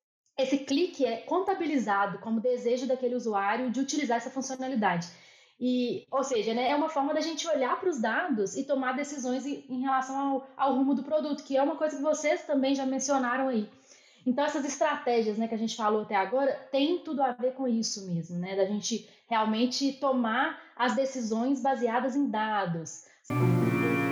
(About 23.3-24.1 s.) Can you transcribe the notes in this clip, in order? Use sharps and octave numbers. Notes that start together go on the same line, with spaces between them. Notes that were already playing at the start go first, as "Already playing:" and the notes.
Already playing: B2 D4
F3
A#2 C#3
A#3